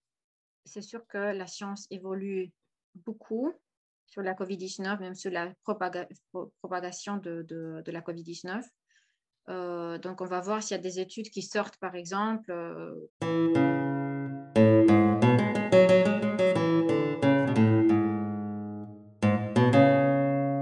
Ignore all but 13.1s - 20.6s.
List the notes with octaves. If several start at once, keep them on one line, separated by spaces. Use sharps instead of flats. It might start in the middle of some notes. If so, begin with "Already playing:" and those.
E3
C#3
A2
G#2
B2
G#3
G#3
F#3
F#3
G#3
G#3
F#3
E3
D3
C#3
B2
A2
G#2
G#2
B2
C#3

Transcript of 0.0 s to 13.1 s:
c'est sûr que la science évolue beaucoup sur la COVID-19, même sur la propagation de, la COVID-19. Euh, donc, on va voir s'il y a des études qui sortent, par exemple, euh,